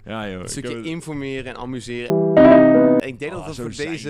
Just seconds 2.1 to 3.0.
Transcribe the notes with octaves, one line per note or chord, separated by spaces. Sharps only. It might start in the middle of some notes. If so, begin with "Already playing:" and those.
Already playing: E3 G3
C3 D#4
E4
D#4
B3